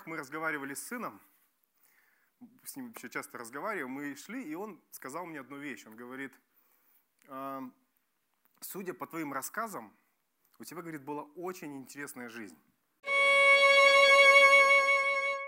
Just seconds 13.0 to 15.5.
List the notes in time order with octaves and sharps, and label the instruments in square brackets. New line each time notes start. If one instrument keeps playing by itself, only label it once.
[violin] C#5 C#6